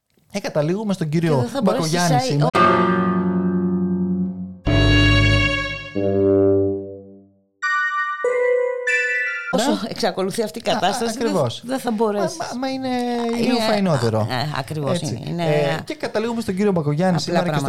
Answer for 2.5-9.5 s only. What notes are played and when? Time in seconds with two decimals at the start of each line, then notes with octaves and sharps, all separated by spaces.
2.55 F#2 A#2 F3
4.67 G#1 D3 C#5 E5
5.95 G2
7.62 D6 F#6 A#6
8.24 B4 C5
8.87 F#6 A6 B6 D7 E7
9.27 F6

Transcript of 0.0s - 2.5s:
ε, καταλήγουμε στον κύριο Μπακογιάννης σήμερα.